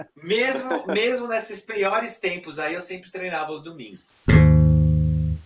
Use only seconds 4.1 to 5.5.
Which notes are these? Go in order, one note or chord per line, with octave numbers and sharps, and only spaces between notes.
D#2 G#2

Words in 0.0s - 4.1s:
mesmo, mesmo nesses piores tempos aí, eu sempre treinava os domingos.